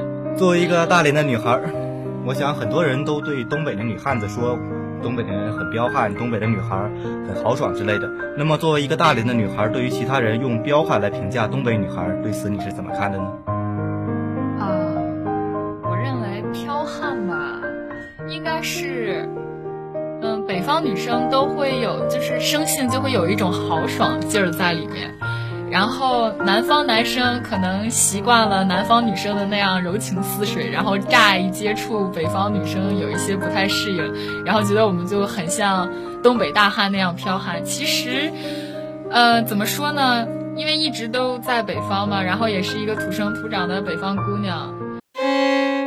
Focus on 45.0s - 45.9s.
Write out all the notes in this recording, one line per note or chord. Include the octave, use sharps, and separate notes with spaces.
C#4 C5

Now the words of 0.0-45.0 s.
作为一个大连的女孩，我想很多人都对东北的女汉子说，东北的人很彪悍，东北的女孩很豪爽之类的。那么，作为一个大连的女孩，对于其他人用彪悍来评价东北女孩，对此你是怎么看的呢？啊，我认为彪悍吧，应该是，嗯，北方女生都会有，就是生性就会有一种豪爽劲儿在里面。然后南方男生可能习惯了南方女生的那样柔情似水，然后乍一接触北方女生有一些不太适应，然后觉得我们就很像东北大汉那样彪悍。其实，呃，怎么说呢？因为一直都在北方嘛，然后也是一个土生土长的北方姑娘，